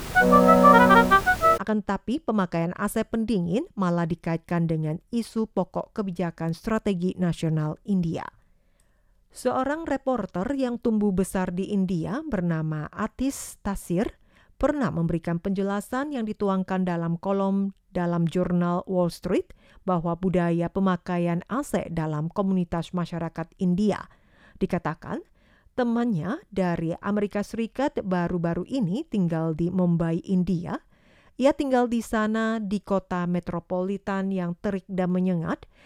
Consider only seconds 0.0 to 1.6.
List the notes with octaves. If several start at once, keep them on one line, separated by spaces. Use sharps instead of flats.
B2 F#3 B3 F#5
D5
E5
D5
A#4
B4
G4
A#4
G4
F#5
A#2 E5